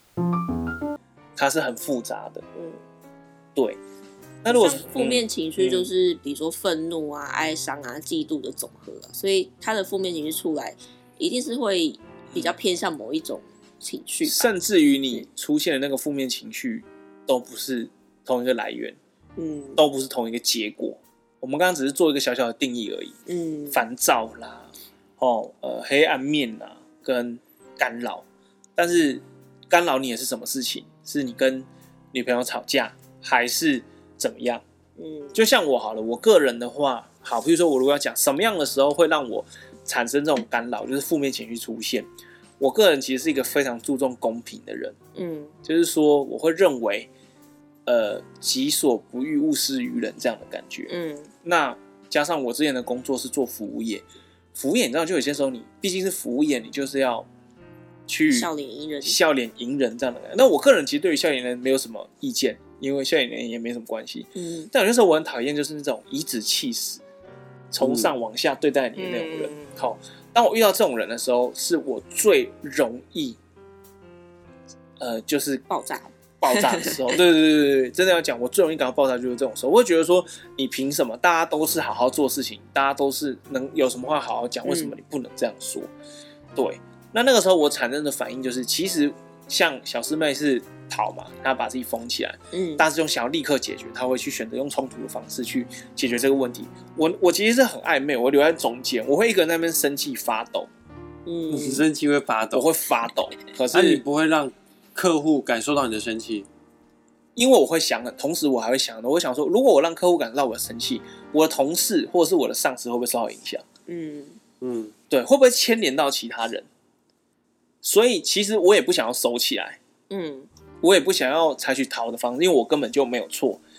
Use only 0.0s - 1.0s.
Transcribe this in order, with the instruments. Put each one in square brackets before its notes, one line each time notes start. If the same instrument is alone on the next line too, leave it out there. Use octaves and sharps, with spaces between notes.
[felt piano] F3
D6
E2
F6
D4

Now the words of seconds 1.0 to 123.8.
它是很复杂的。嗯，对。那如果负面情绪就是比如说愤怒啊、哀伤啊、嫉妒的总和啊，所以它的负面情绪出来，一定是会比较偏向某一种情绪，甚至于你出现的那个负面情绪都不是同一个来源。嗯，都不是同一个结果。我们刚刚只是做一个小小的定义而已。嗯，烦躁啦，哦，呃，黑暗面啊，跟干扰。但是干扰你也是什么事情？是你跟女朋友吵架，还是怎么样？嗯，就像我好了，我个人的话，好，比如说我如果要讲什么样的时候会让我产生这种干扰，就是负面情绪出现。我个人其实是一个非常注重公平的人。嗯，就是说我会认为。呃，己所不欲，勿施于人，这样的感觉。嗯，那加上我之前的工作是做服务业，服务业你知道，就有些时候你毕竟是服务业，你就是要去笑脸迎人，笑脸迎人这样的感觉。那我个人其实对于笑脸迎人没有什么意见，因为笑脸迎人也没什么关系。嗯，但有些时候我很讨厌就是那种颐指气使、从上往下对待你的那种人。嗯、好，当我遇到这种人的时候，是我最容易，呃，就是爆炸。爆炸的时候， 对对对对对，真的要讲，我最容易感到爆炸就是这种时候。我会觉得说，你凭什么？大家都是好好做事情，大家都是能有什么话好好讲，为什么你不能这样说？嗯、对，那那个时候我产生的反应就是，其实像小师妹是逃嘛，她把自己封起来，嗯，大师兄想要立刻解决，他会去选择用冲突的方式去解决这个问题。我我其实是很暧昧，我留在中间，我会一个人在那边生气发抖，嗯，你生气会发抖，我会发抖，可是、啊、你不会让。客户感受到你的生气，因为我会想，同时我还会想，我会想说，如果我让客户感受到我的生气，我的同事或者是我的上司会不会受到影响？嗯。嗯，对，会不会牵连到其他人？所以其实我也不想要收起来，嗯，我也不想要采取逃的方式，因为我根本就没有错，